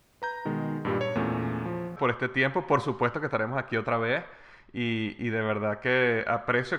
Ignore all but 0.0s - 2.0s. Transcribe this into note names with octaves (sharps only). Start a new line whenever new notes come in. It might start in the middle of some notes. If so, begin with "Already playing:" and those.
B4 A#5 G6
B2 D#3 G#3
G2 A#2 G3
C#5
E2 A#2 A3 C#4
F3